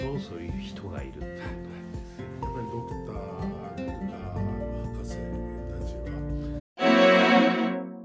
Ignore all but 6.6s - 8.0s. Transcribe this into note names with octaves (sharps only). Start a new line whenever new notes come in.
F#3 A#3 C4 E4 F#4 C#5